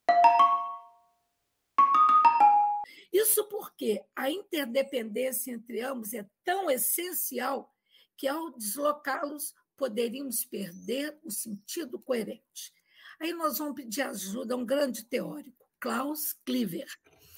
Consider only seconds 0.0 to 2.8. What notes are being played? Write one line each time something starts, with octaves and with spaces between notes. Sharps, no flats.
F5
A#5
C#6
C#6
D#6
D#6
A#5
G#5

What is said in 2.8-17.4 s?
Isso porque a interdependência entre ambos é tão essencial que, ao deslocá-los, poderíamos perder o sentido coerente. Aí nós vamos pedir ajuda a um grande teórico, Klaus Kliver.